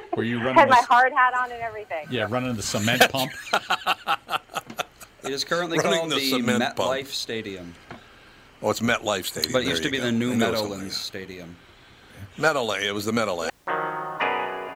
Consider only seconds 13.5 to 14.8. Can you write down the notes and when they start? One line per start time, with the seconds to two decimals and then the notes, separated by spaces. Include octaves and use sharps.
13.67 D#3 F3 F#3
14.20 F#2 B2 G#4 B4 D5 A#5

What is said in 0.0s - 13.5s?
were you running? Had my The, hard hat on and everything. yeah, running the cement pump. It is currently Running called the the, MetLife. Stadium, Oh, it's MetLife Stadium. but it There used to be go. the new I knew it was something Meadowlands Stadium. That. Meadowlands. It was the Meadowlands.